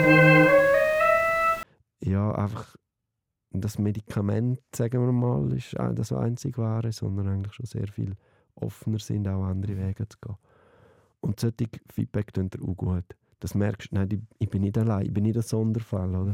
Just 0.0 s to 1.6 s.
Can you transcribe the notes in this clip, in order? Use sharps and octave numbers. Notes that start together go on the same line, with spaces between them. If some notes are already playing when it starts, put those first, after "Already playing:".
Already playing: D#3 C5
C#5
D#5
E5